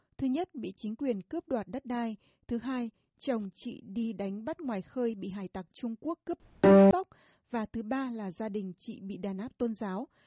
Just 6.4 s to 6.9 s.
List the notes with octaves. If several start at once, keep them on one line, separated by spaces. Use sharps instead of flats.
G3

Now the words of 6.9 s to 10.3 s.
bóc. Và thứ ba là gia đình chị bị đàn áp tôn giáo.